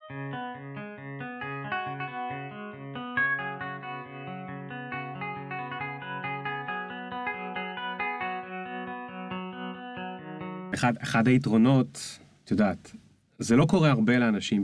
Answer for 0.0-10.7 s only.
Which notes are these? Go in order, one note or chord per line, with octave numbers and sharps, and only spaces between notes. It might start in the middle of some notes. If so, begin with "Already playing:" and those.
Already playing: D#5
C#3
B3
C#3
G#3
C#3
B3
C#3 G#4
G#3
F#4
C#3
F#4
B3
C#3
G#3
C#3
B3
C#3 C#5
F#3 G#4
C#3 F#4
B3 F#4
C#3
F#3
C#3
B3
C#3 F#4
F#3
G#4
C#3
F#4
B3
F#4
C#3 G#4
F#3 B4
C#3 G#4
B3 G#4
F#3 G#4
B3
B3
G#4
F#3
F#3 G#4
B3 B4
B3 G#4
F#3 F#4
F#3
B3
B3
F#3
F#3
B3
B3
F#3
D#3
F#3